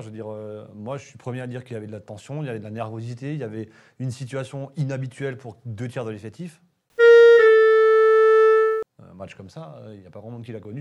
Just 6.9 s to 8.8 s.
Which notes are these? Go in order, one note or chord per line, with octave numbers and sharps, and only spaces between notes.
A#4
A4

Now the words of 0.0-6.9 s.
Je veux dire, moi, je suis premier à dire qu'il y avait de la tension, il y avait de la nervosité, il y avait une situation inhabituelle pour deux tiers de l'effectif.